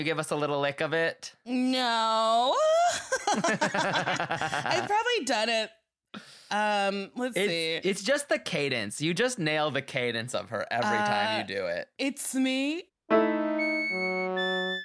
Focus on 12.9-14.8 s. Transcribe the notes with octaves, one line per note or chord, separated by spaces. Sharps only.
A3 D#4 E4
C#7
F#3
A6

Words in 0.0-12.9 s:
give us a little lick of it? No. I've probably done it. Um, let's see. It's, it's just the cadence. You just nail the cadence of her every time you do it. It's me,